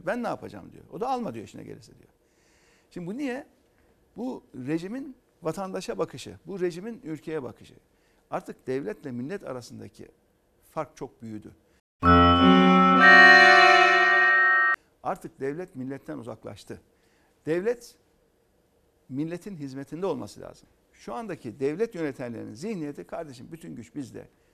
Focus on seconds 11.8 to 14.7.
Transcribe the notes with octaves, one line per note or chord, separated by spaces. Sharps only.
F2 C#6 E6 F#6
F#3 C4
F4 F#4 D5 D6 G6 A#6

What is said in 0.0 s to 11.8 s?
Ben ne yapacağım diyor. O da alma diyor işine gelirse diyor. Şimdi bu niye? Bu rejimin vatandaşa bakışı, bu rejimin ülkeye bakışı. Artık devletle millet arasındaki fark çok büyüdü.